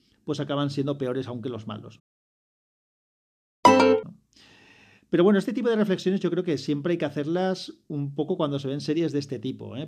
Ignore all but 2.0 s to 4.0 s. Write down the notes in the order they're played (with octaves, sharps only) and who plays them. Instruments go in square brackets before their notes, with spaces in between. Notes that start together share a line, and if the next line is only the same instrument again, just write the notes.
[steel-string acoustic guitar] G2 C4 A4 [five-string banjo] B5
[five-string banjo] A#4